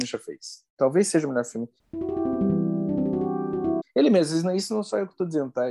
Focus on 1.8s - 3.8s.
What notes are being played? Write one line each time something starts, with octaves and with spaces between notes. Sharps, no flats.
E4
F#4
G4
E4
C4
B3
G3
E3
D4
C4
G4
F#4
G4
F#4
E4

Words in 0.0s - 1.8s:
já fez. Talvez seja o melhor filme.